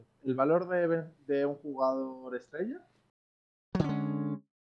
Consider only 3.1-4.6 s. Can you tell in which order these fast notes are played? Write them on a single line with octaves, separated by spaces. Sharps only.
F#3 D3 C#4 G#3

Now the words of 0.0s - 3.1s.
¿El valor de, de un jugador estrella